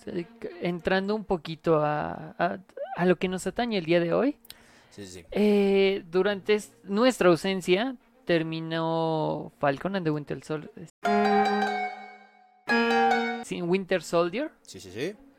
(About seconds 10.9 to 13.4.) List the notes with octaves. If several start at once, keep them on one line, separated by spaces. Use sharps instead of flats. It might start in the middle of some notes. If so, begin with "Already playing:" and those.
G#3 F5
G5
G5
G5
F#5
A#3 G#5
G5
F#5